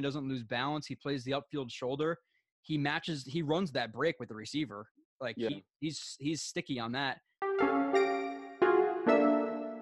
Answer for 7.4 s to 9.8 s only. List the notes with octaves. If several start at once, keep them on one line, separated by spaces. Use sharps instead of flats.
G4
C#4 A4 F5
G4 F5 A#6 D7
F4 F#4 G#4
A#3 D4 A4 E5 E6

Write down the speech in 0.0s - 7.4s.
He doesn't lose balance. He plays the upfield shoulder. He matches. He runs that break with the receiver. Like Yeah. he, he's he's sticky on that.